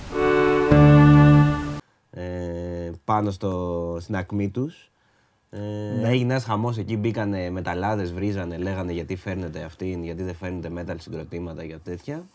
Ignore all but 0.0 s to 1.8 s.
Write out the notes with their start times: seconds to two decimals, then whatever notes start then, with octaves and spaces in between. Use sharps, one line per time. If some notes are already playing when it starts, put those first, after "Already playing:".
0.13 D3 F#4
0.71 D2 D3 D4